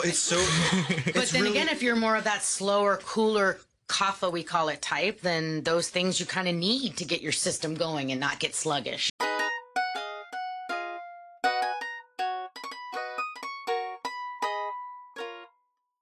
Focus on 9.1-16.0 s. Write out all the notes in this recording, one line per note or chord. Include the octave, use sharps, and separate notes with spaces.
D#4 G#4 B4 D#5 B5
A#5
F#5
G#4 D#5 F5
F#5
F4 G#4 D#5 F5
F#4 B4 D#5 F#5
G#5
A#5
F#4 C#5
B5
C#6
B5
F#4 B4 D#5 C#6
D#6
B5
C#6
F#4 A#4 C#5 C#6
B5
G#4 D#5 B5
F4 A#4 C#5